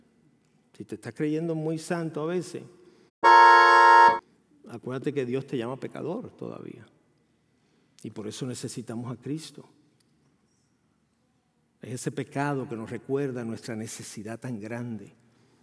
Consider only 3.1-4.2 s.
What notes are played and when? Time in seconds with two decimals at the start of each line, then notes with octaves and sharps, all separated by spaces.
3.24 F4 A4 A#4 C#5 A#5 C#6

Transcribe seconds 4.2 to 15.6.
acuérdate que Dios te llama pecador todavía. Y por eso necesitamos a Cristo. Es ese pecado que nos recuerda nuestra necesidad tan grande